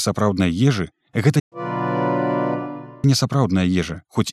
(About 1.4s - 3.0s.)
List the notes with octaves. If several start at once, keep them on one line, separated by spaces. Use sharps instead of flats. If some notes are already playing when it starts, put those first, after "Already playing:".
B2 D3 F#3 F4 B4 D5